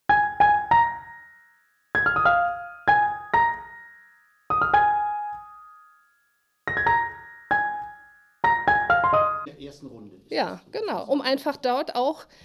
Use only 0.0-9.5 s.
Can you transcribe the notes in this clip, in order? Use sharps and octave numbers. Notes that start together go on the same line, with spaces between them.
G#5 G#6
G#5 G#6
A#5 A#6
G#6
F6
D#6
F5 F6
G#5 G#6
A#5 A#6
D#6
F6
G#5 G#6
A#6
G#6
A#5 A#6
G#5 G#6
A#5 A#6
G#5 G#6
F5 F6
C6
D#5 D#6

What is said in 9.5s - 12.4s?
der ersten Runde. Ja, genau. Um einfach dort auch